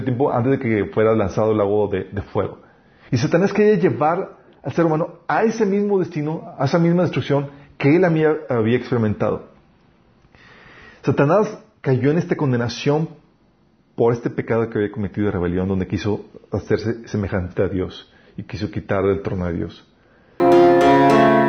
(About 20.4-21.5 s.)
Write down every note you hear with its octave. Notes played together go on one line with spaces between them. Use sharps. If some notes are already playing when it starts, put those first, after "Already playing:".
Already playing: C#3 F3 C4
F4
C#3
A3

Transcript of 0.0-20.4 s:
tiempo antes de que fuera lanzado el lago de, de fuego. Y Satanás quería llevar al ser humano a ese mismo destino, a esa misma destrucción que él había experimentado. Satanás cayó en esta condenación por este pecado que había cometido de rebelión, donde quiso hacerse semejante a Dios y quiso quitar el trono de Dios.